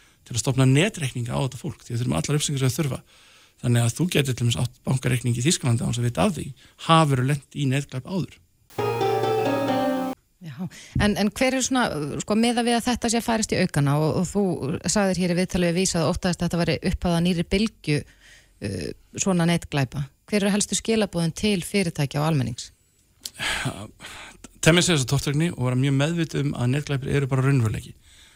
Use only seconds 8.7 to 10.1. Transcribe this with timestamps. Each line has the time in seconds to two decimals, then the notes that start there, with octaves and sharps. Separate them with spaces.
8.78 A#2 G#4 A#4
9.01 G4 A4
9.09 A#2
9.23 G4 A4
9.38 F#3
9.45 C#4 D#4
9.67 F#3 C4 D4
9.97 F#3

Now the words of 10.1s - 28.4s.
Já, en, en hver er svona, sko, meða við að þetta sé að færist í aukana og, og þú sagðir hér í viðtalið að vísa að óttast að þetta veri upphæða nýri bylgu uh, svona neittglæpa? Hver eru helstu skilabóðin til fyrirtækja og almennings? Temmið sér þessu tóttökni og var mjög meðvitið um að neittglæpir eru bara raunveruleiki.